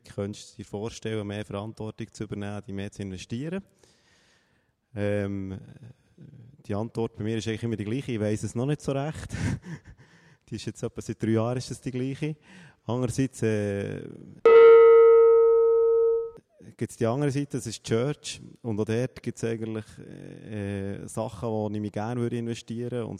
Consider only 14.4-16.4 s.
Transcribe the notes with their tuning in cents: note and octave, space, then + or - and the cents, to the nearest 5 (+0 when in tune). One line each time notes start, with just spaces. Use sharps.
A#4 -30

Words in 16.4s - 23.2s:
gibt es die andere Seite, das ist die Church. Und auch dort gibt es eigentlich äh, Sachen, wo ich mich gerne würde investieren und